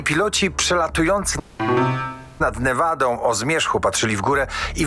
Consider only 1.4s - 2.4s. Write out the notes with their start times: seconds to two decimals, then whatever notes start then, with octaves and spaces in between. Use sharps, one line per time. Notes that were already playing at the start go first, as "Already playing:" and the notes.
1.60 A2
1.68 B2
1.77 C3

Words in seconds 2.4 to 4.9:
nad Nevadą o zmierzchu patrzyli w górę i